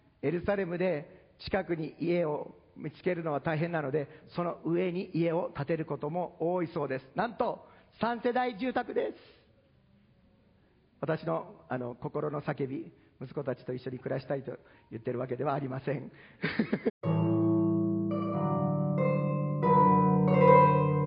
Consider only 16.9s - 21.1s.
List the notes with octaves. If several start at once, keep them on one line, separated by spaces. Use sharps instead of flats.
A2 E3 G3 C#5
D5
D5
G2 D3 F#3
C5
F#2 D3 F#3 B4
C#5
C5
B4
C5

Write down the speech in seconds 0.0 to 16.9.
エルサレムで近くに家を見つけるのは大変なので、その上に家を建てることも多いそうです。なんと 3世代住宅です。私のあの心の叫び、息子たちと一緒に暮らしたいと言ってるわけではありません。